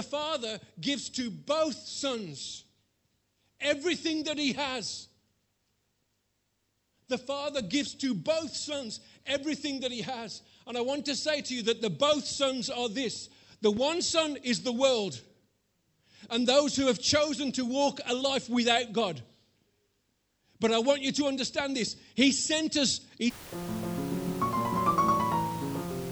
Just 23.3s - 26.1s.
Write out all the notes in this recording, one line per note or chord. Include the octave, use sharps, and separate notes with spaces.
F3
A2
F3
C#3
F#3
F#3
A#2 C#6
C6
A#2
B5
F#3 C6
E3 D6
C#6
A2
C#6
A2 B5
E3 A#5
E3
C#3
F3
C3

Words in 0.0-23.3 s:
father gives to both sons everything that he has the father gives to both sons everything that he has. And I want to say to you that the both sons are this the one son is the world, and those who have chosen to walk a life without God. But I want you to understand this. He sent us, he